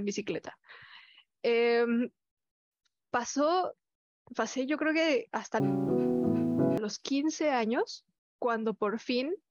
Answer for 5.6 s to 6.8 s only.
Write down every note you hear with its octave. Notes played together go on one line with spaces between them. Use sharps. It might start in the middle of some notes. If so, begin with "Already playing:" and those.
Already playing: C#3 G3 C#4 F#4
E3 B3 F#4
A2 E3 B3 E4
C#3 F#3 C#4 E4 B4